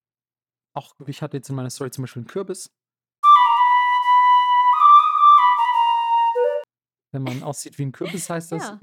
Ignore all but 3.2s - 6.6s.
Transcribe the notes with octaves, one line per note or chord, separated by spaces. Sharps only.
D6
B5
A#5
B5
B5
D#6
D6
D#6
D6
B5
A#5
B5
A#5
B4
D5